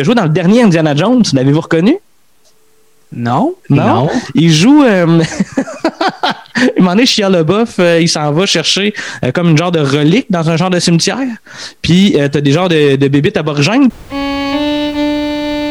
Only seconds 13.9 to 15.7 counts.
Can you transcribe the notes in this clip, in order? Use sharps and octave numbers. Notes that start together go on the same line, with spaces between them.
C#4
D4
D4